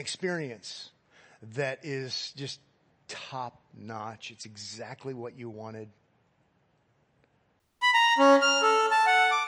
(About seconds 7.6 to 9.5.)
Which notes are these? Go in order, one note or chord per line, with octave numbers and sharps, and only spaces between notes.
B5
A#5
C#4
F6
A4
A5
F#5
D6